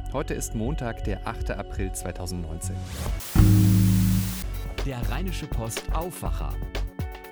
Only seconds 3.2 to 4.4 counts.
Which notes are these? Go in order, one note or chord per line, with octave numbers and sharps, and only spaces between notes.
G#1 F#3